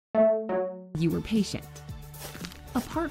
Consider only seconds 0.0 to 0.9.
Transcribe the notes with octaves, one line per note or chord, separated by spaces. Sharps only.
A3
F#3